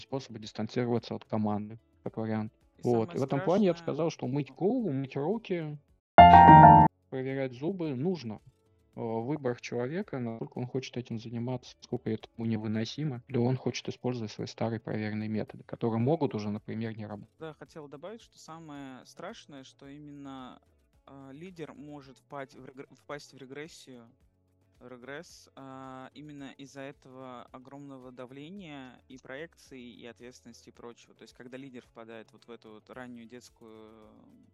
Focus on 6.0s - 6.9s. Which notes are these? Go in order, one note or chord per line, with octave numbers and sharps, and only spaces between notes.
F2 F5 A5
G5 A#5
D#3 G5 A#5
F5 A5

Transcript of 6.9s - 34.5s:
проверять зубы нужно. В выборах человека, насколько он хочет этим заниматься, сколько это ему невыносимо, или он хочет использовать свои старые проверенные методы, которые могут уже, например, не работать. Да, хотел добавить, что самое страшное, что именно э, лидер может впасть в, регр... впасть в регрессию регресс а, именно из-за этого огромного давления и проекции, и ответственности и прочего. То есть, когда лидер впадает вот в эту вот раннюю детскую